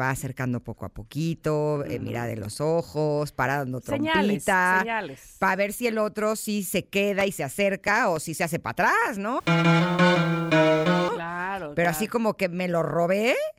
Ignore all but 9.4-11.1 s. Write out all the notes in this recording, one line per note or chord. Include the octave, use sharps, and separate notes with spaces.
E3
E3
F3
F3
E3
D#3
F3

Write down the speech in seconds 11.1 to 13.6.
Claro. Pero así como que me lo robé,